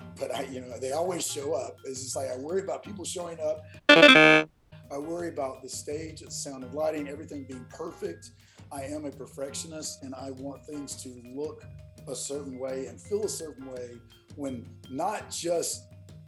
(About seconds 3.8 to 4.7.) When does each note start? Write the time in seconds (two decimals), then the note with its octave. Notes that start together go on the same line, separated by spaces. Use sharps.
3.89 D4
3.96 E3
4.02 D4
4.08 C4
4.15 D#3